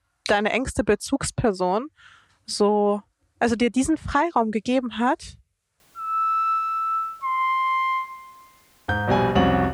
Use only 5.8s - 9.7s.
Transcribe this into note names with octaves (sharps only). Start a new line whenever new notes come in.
E6
C6
G#2 G6
A#1 B2 G3 G#5
C2 F2 C#4 F#4 F#7